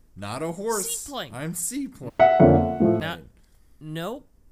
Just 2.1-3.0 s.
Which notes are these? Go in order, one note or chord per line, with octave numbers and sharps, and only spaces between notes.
E5 F#5
F2 D3 F3 A#3 C#4 E5 F#5
A2 F3 A3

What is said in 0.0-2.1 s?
Not a horse. Seaplane. I'm Seaplane.